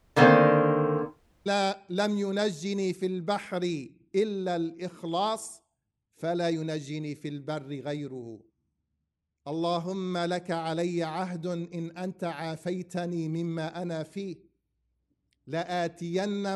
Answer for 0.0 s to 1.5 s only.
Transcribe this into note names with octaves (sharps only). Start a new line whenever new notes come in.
D3 D#3 A#3 C4